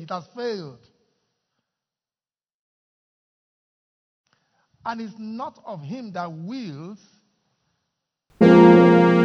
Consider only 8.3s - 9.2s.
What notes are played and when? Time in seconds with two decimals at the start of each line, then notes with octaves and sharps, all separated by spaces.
8.41 F3 G#3 A#3 C4 F4 A#4
8.75 F3 G#3 C4 F4 A#4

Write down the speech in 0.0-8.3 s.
It has failed. And it's not of him that wills,